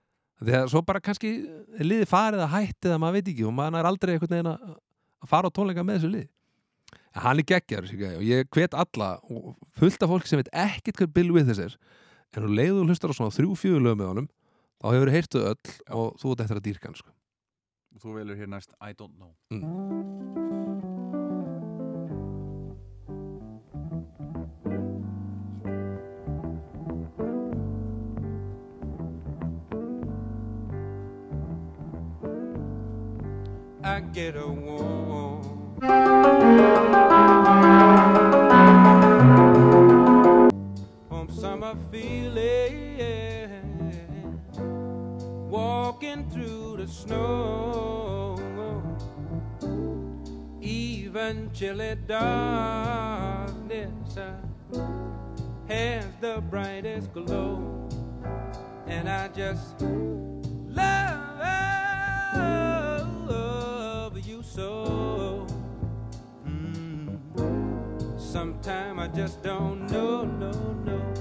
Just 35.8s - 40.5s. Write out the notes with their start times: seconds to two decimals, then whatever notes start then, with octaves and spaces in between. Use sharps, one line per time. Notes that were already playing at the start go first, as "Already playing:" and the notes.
Already playing: C4
35.89 G4
36.06 G4
36.23 C#4
36.40 A#3 G4
36.58 G#3
36.75 G#3
36.93 G4
37.10 G#3 E4
37.28 G4
37.45 G3 G4
37.62 E4
37.80 G#3
37.97 G#3
38.15 G#3
38.32 C#4
38.50 F#3 B3
38.67 G#3
38.85 G#3
39.02 G#3
39.19 C3 B3
39.37 F3
39.54 C3 G#3
39.72 F3
39.89 B3
40.06 B3
40.24 F3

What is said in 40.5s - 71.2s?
warm summer feeling walking through the snow. Even chilly darkness uh, has the brightest glow, and I just love you so. Mm. Sometime I just don't know, no, no.